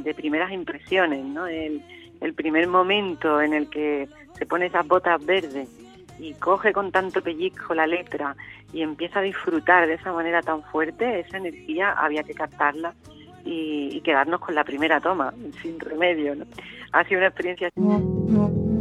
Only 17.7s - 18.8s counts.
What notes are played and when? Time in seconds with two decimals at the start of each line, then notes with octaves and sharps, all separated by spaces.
17.77 F#3 G#3
17.96 E1
18.16 E1
18.28 A3
18.35 E1 G#3
18.55 E1
18.64 A3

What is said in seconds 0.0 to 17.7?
de primeras impresiones, ¿no? El, el primer momento en el que se pone esas botas verdes y coge con tanto pellizco la letra y empieza a disfrutar de esa manera tan fuerte, esa energía había que captarla y, quedarnos con la primera toma, sin remedio. ¿no? Ha sido una experiencia